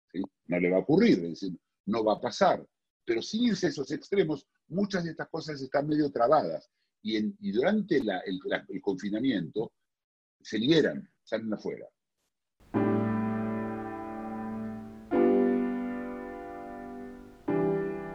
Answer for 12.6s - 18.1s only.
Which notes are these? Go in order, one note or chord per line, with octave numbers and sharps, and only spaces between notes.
A2 G3 D4 G4
G3 B3 D4 F4
E3 G3 D4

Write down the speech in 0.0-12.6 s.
no le va a ocurrir, es decir, no va a pasar. Pero sin irse a esos extremos, muchas de estas cosas están medio trabadas y, durante el, confinamiento se liberan, salen afuera.